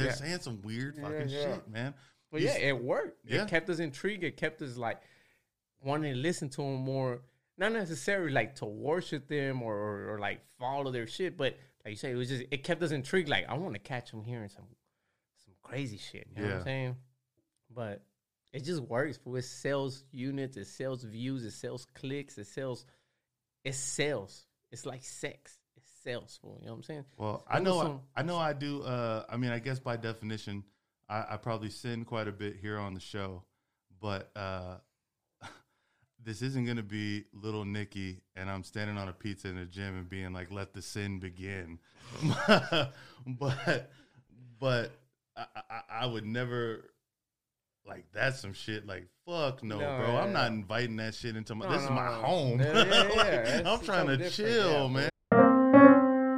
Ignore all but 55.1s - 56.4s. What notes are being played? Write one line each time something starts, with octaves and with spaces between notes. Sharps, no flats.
A#3
C4
C#4
C4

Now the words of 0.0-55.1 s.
they're yeah. saying some weird fucking yeah. shit, man. But yeah, it worked. Yeah. It kept us intrigued. It kept us like wanting to listen to them more. Not necessarily like to worship them or, or, or like follow their shit, but like you say, it was just it kept us intrigued. Like I want to catch them hearing some some crazy shit. You know what Yeah. I'm saying? But it just works. For it sells units, it sells views, it sells clicks, it sells it sells. It's like sex. It sells. Fool. You know what I'm saying? Well, I know, are I, I know, I do. Uh, I mean, I guess by definition, I, I probably sin quite a bit here on the show, but uh, this isn't going to be little Nicky, and I'm standing on a pizza in the gym and being like, "Let the sin begin." but, but I, I, I would never. Like that's some shit. Like fuck no, No, bro. yeah, I'm not inviting that shit into my. No, this is my no. home. Yeah, yeah, yeah. Like, I'm trying to chill, Yeah, man.